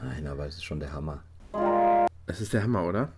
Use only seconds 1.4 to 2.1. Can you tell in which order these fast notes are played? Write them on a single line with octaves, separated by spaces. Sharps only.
G#3 F4 G3 A#4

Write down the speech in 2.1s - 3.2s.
Es ist der Hammer, oder?